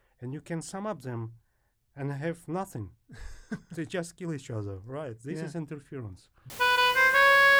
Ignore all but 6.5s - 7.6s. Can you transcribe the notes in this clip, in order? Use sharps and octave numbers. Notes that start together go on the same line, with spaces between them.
B4
B4
C5
C#5